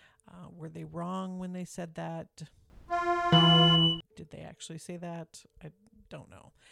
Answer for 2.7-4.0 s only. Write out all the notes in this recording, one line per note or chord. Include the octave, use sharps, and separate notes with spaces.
F4
E3 F#7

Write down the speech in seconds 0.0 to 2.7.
Uh, were they wrong when they said that?